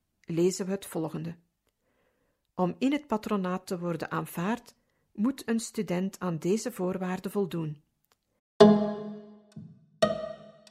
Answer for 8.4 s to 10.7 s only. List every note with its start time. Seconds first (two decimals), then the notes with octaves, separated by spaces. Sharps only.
8.61 G#3
10.03 D#5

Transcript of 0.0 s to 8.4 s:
lezen we het volgende. Om in het patronaat te worden aanvaard, moet een student aan deze voorwaarden voldoen.